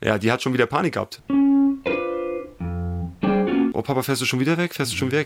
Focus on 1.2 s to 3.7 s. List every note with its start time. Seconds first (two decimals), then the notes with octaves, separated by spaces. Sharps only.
1.30 C#4
1.86 D4 F4 B4 C5
2.60 F2
3.23 G3 D4 G#4 C5 D5 G5
3.47 A#3 B3 C#4 F4 F#4